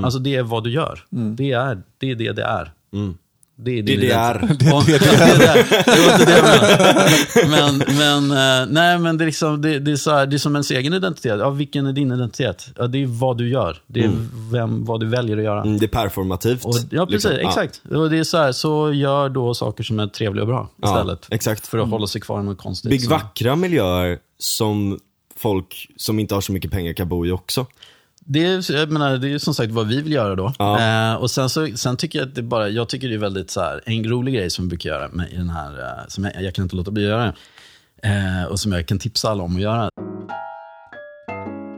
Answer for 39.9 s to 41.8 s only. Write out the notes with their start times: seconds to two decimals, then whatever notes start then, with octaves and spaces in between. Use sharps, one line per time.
39.98 G#2 F#3 E4
40.29 E5 G5 G#5 A#5 F6
40.93 D5 G#6
41.28 G2 E5 A5 D#6 C7 E7
41.46 G#3 C#4 E4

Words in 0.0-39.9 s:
Alltså det är vad du gör. Det, är, det är det det är. Det är Det din det är. identitet. Ja, det var inte det jag. Men, men, eh, nej, men det, är liksom, det, det, är så här, det är som ens egen identitet. Ja, vilken är din identitet? Ja, det är vad du gör. Det är vem, vad du väljer att göra. Mm, det är performativt. Och, ja, precis. liksom. Ja. Exakt. Och det är så här, så gör då saker som är trevliga och bra Ja, istället. exakt. För att hålla sig kvar i något konstigt. Bygg vackra miljöer som folk som inte har så mycket pengar kan bo i också. Det är, jag menar, det är som sagt vad vi vill göra då. Ja. Eh, och sen, så, sen tycker jag att det bara, jag tycker det är väldigt så här, en rolig grej som vi brukar göra med, i den här, eh, som jag, jag kan inte låta bli att göra. Eh, och som jag kan tipsa alla om att göra.